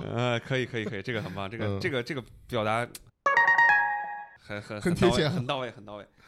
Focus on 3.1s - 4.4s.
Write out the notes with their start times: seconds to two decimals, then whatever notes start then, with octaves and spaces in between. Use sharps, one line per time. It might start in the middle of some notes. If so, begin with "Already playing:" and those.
3.26 C#5
3.37 A#5
3.47 A#5
3.58 A#5
3.69 G#5